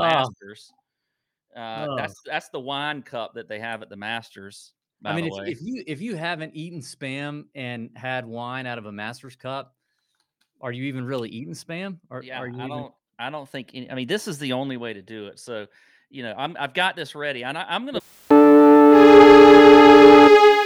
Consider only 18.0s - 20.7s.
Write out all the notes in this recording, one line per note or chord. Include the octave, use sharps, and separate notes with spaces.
D4 A4
G#4